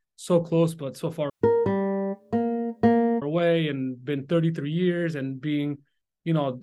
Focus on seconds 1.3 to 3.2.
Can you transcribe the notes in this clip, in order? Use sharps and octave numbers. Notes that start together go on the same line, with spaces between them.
A#4
G3
A#3
A#3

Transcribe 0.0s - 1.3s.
so close but so far